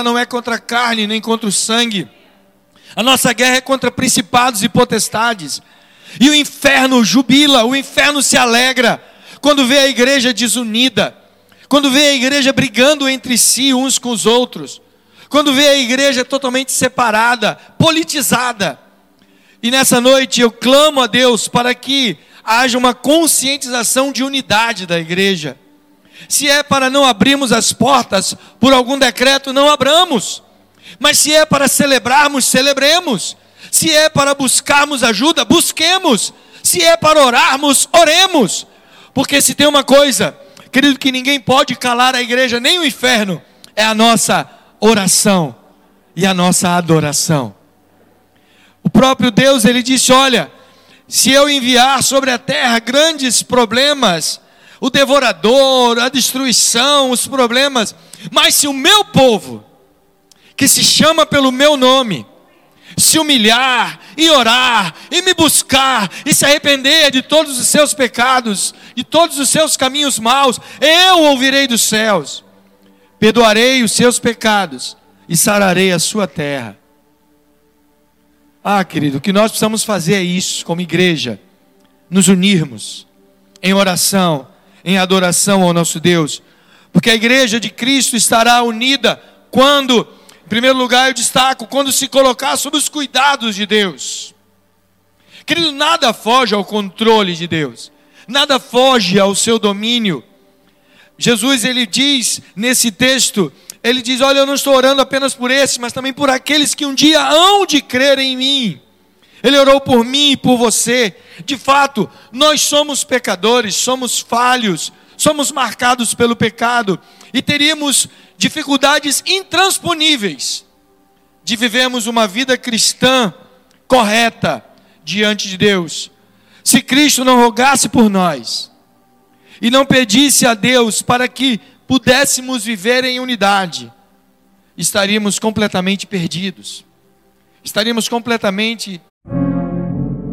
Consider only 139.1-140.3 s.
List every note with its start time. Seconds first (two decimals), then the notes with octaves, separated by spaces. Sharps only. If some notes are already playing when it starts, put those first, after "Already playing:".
139.28 F1 C3 F3 C4 C#4
139.89 F#1 D3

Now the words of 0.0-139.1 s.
não é contra a carne nem contra o sangue. A nossa guerra é contra principados e potestades. E o inferno jubila, o inferno se alegra quando vê a igreja desunida, quando vê a igreja brigando entre si uns com os outros, quando vê a igreja totalmente separada, politizada. E nessa noite eu clamo a Deus para que haja uma conscientização de unidade da igreja. Se é para não abrirmos as portas por algum decreto, não abramos. Mas se é para celebrarmos, celebremos. Se é para buscarmos ajuda, busquemos. Se é para orarmos, oremos. Porque se tem uma coisa querido, que ninguém pode calar a igreja, nem o inferno, é a nossa oração e a nossa adoração. O próprio Deus, ele disse: Olha, se eu enviar sobre a terra grandes problemas, o devorador, a destruição, os problemas, mas se o meu povo, que se chama pelo meu nome, se humilhar e orar e me buscar e se arrepender de todos os seus pecados, de todos os seus caminhos maus, eu ouvirei dos céus, perdoarei os seus pecados e sararei a sua terra. Ah, querido, o que nós precisamos fazer é isso, como igreja, nos unirmos em oração, em adoração ao nosso Deus, porque a igreja de Cristo estará unida quando em primeiro lugar, eu destaco quando se colocar sob os cuidados de Deus. Querido, nada foge ao controle de Deus, nada foge ao seu domínio. Jesus, ele diz nesse texto, ele diz: Olha, eu não estou orando apenas por esse, mas também por aqueles que um dia hão de crer em mim. Ele orou por mim e por você. De fato, nós somos pecadores, somos falhos, somos marcados pelo pecado e teríamos dificuldades intransponíveis de vivermos uma vida cristã correta diante de Deus. Se Cristo não rogasse por nós e não pedisse a Deus para que pudéssemos viver em unidade, estaríamos completamente perdidos, estaríamos completamente